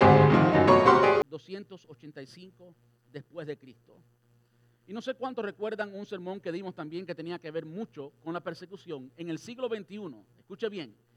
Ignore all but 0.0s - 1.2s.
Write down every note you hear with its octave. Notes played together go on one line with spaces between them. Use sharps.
G#1 D2 G#2 G#3 G4 C5
C3 D#3 F3
F#2 F#3 D#4
B2 A3 C#5 A#5 B5 C#6
C4 F#4 G4 F#5 C6 F6
G4 G#4 D5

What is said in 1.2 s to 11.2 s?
285 después de Cristo. Y no sé cuántos recuerdan un sermón que dimos también que tenía que ver mucho con la persecución. En el siglo XXI, escuche bien,